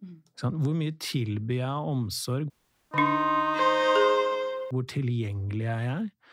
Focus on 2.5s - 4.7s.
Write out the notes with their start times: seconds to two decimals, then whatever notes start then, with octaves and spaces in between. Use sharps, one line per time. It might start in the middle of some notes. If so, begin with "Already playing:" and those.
2.94 D3 D4 D#4 C6
3.56 C5
3.96 G#4